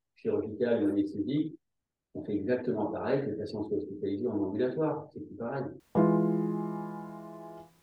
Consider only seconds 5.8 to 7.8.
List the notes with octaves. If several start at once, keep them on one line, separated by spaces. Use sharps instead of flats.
E3 G#3 F4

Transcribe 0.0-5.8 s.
chirurgicale ou anesthésique, on fait exactement pareil que les patients soient hospitalisés en ambulatoire. C'est tout pareil.